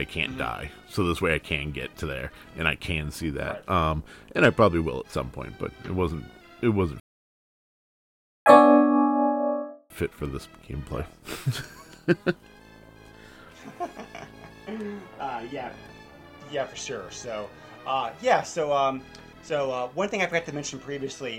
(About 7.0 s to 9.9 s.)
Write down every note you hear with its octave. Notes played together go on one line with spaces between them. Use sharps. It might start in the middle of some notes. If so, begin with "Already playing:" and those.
B3 D4 C#5 D5 E5 G#5